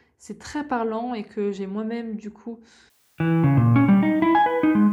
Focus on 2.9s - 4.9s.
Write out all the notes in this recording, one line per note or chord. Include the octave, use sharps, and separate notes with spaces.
E3
C#3
A#2
C#4
G3
D#4
E4
G#5
B4
D#4
G#3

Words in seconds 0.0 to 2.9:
c'est très parlant et que j'ai moi-même, du coup,